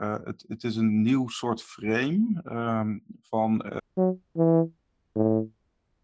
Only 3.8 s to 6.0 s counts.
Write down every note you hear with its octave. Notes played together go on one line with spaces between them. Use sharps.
F#3
E3
A2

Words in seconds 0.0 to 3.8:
het, het is een nieuw soort frame um, van